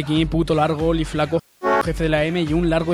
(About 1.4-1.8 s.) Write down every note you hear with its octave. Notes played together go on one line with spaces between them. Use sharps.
A3 C#4 F#4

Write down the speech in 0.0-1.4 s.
King, Puto Largo, Li Flaco,